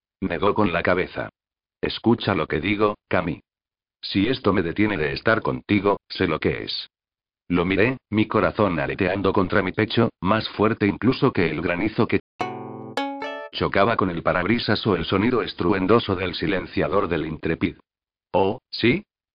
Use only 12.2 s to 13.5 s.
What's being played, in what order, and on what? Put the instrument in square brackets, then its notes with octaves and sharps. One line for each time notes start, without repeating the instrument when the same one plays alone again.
[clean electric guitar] A2 C3 [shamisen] F#4
[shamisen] C#4
[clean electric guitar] A4 D5 E5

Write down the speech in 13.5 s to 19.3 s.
chocaba con el parabrisas o el sonido estruendoso del silenciador del Intrepid. Oh, ¿sí?